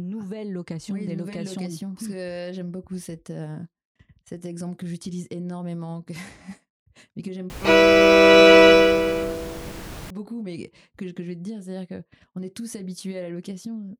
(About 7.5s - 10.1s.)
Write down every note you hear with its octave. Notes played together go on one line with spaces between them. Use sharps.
G3 E4 B4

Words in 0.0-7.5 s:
nouvelles locations, des locations. parce que j'aime beaucoup cette cet exemple que j'utilise énormément, que mais que j'aime